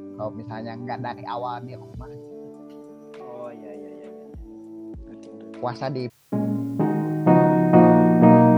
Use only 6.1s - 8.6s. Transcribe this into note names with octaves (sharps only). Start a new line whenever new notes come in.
A#2 G#3 C#4
D#3 G#3 D#4 F#4
C#3 F3 B3 D#4 F#4
A#2 F3 A#3 D#4 F#4
B2 F#3 A#3 D#4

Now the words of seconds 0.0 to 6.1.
kalau misalnya nggak dari awal di rumah Oh iya iya iya. iya. Puasa di